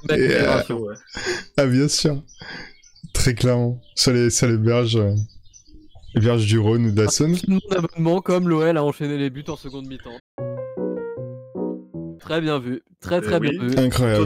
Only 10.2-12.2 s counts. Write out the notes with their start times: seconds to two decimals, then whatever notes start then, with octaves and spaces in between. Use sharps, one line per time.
10.38 B2 C#5
10.57 C5
10.77 F#3 B3 D#4 G#4 B4
10.96 A#4
11.17 B2 C5
11.55 F#3 B3 D#4 G#4
11.94 E2